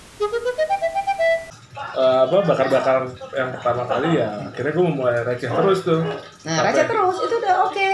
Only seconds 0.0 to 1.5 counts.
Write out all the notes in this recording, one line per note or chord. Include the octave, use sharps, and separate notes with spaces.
G#4
A#4
B4
D#5
G5
E5
G5
G5
E5